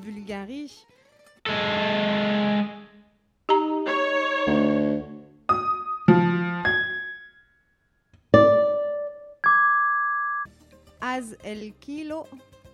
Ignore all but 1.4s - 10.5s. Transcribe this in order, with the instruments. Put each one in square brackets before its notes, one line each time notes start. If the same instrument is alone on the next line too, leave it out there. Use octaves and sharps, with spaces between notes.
[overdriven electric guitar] G#3 A4
[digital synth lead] D#4 [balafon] G4 A#5
[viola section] C#5
[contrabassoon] D2
[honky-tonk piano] D#6
F3
G#6
[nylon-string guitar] D5
[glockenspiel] D6 G#6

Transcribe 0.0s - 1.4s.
Bulgarie.